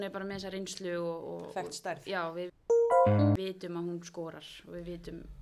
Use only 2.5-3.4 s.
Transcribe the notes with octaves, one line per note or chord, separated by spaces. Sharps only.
A#4
C5 F5 B5
G#2
D4